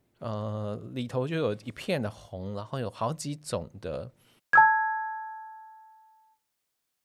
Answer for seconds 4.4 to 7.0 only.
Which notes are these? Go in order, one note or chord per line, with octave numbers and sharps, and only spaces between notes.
A5 E6 G#6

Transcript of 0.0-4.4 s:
呃，里头就有一片的红，然后有好几种的